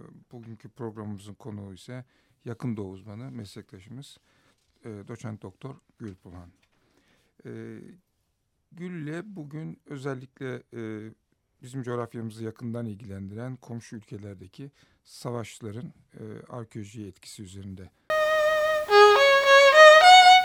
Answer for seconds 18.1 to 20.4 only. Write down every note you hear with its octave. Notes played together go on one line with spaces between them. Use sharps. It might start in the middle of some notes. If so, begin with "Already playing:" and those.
Already playing: D#5
G#4
C#5
C#5
D#5
F#5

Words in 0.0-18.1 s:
bugünkü programımızın konuğu ise yakın doğu uzmanı meslektaşımız e, doçent doktor Gül Pulan. Ee, Gül'le bugün özellikle e, bizim coğrafyamızı yakından ilgilendiren komşu ülkelerdeki savaşların e, arkeoloji etkisi üzerinde